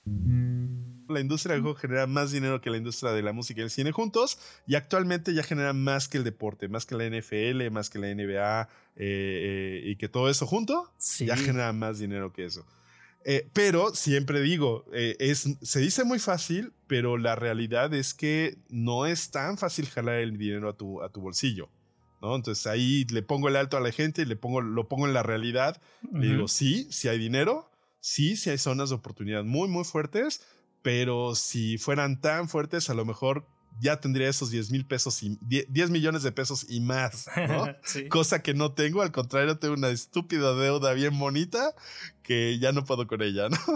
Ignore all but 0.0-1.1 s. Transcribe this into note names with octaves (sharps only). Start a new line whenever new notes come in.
G#2
F2
B2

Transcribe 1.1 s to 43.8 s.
La industria del juego genera más dinero que la industria de la música y el cine juntos y actualmente ya genera más que el deporte, más que la NFL, más que la NBA eh, eh, y que todo eso junto ya genera más dinero que eso. Eh, pero siempre digo, es, se dice muy fácil, pero la realidad es que no es tan fácil jalar el dinero a tu, a tu bolsillo. Entonces ahí le pongo el alto a la gente, le pongo, lo pongo en la realidad. Le digo, sí, si hay dinero, sí, sí hay zonas de oportunidad muy, muy fuertes, pero si fueran tan fuertes, a lo mejor ya tendría esos 10 mil pesos y 10 millones de pesos y más, Cosa que no tengo, al contrario, tengo una estúpida deuda bien bonita que ya no puedo con ella, ¿no?